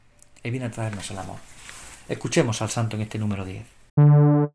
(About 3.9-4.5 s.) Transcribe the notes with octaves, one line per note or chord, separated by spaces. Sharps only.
D3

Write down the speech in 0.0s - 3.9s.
Él viene a traernos el amor. Escuchemos al santo en este número 10.